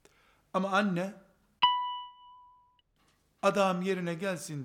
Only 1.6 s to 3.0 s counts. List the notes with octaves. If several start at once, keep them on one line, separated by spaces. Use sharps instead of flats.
B5